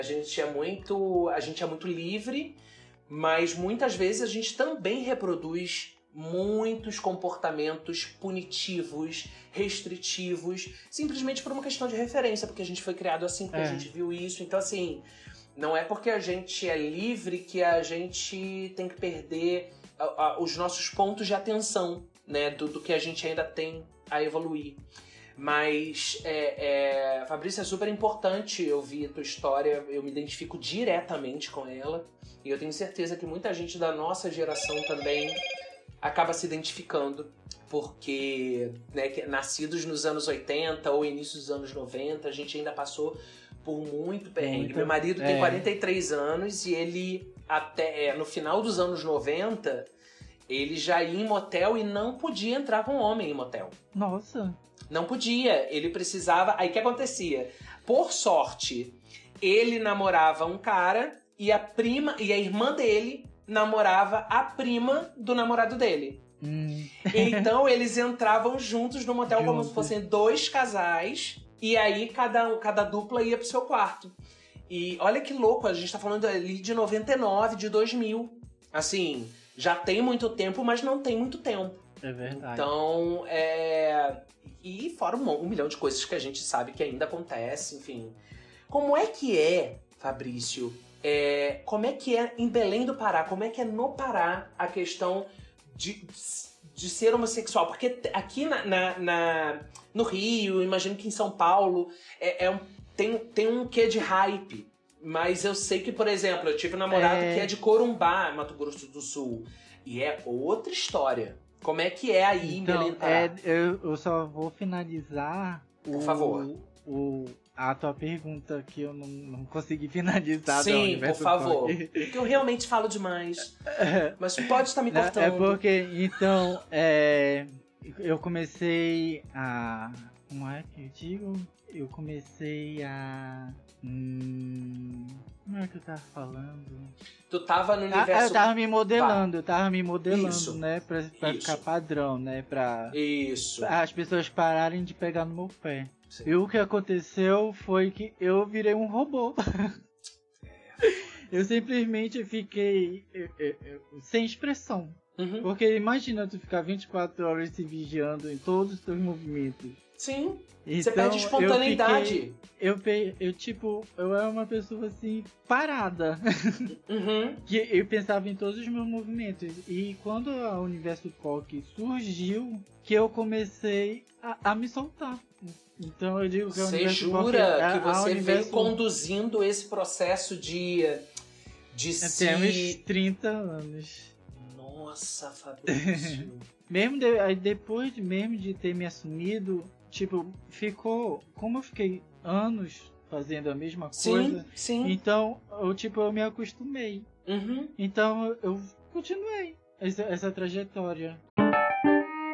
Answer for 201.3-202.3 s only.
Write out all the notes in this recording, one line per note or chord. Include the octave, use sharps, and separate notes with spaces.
G#3 A3 D4
D5 F#5 G#5 A5 E6
G5
D4 G4 D5
D#4